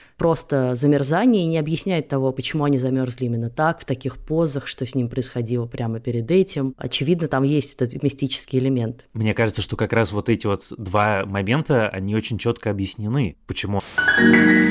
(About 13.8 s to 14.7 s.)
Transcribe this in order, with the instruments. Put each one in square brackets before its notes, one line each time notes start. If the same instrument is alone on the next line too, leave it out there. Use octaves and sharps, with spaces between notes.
[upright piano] F#6
G#6
G#2 D#3 F#3 A#3 A#6
B6
A#6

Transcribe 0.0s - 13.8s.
Просто замерзание не объясняет того, почему они замерзли именно так, в таких позах, что с ним происходило прямо перед этим. Очевидно, там есть этот мистический элемент. Мне кажется, что как раз вот эти вот два момента, они очень четко объяснены, почему